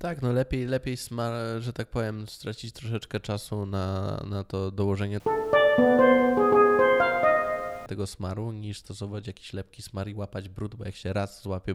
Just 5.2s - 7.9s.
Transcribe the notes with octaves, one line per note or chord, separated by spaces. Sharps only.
A4
D5
B3
C5
G#4
G#4
C5
F5
D#5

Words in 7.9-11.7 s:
tego smaru, niż stosować jakiś lepki smar i łapać brud, bo jak się raz złapie